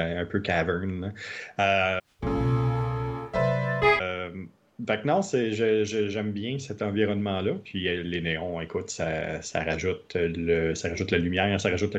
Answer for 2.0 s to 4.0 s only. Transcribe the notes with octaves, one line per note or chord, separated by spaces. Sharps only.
G#1 A#2 C#3 F#3 A4
C2 B2
C3 F#3 B4 C5 D5 E5
C4 E4 G#4